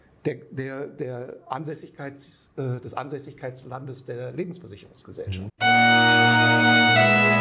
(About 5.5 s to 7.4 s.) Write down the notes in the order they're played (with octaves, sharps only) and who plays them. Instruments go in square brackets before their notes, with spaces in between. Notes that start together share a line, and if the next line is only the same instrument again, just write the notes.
[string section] A#2 A#3 D#4 [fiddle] F#5
[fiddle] F#5
[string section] A#2 G#3 B3 [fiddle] E5